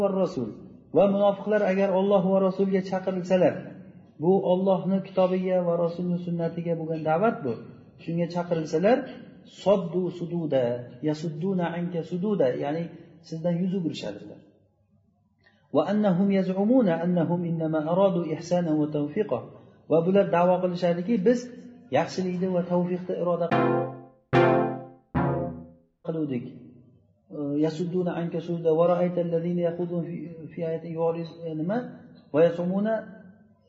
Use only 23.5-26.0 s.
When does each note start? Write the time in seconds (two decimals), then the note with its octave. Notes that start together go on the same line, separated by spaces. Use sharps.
23.51 C3 E3 A3 C4 F4
24.33 C3 E3 A3 C4 F4
25.15 E2 C#3 F3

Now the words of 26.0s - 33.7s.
qiluvdik yasudduna anka suda va ra'ayta allazina yaqudun fi ayati nima va yasumuna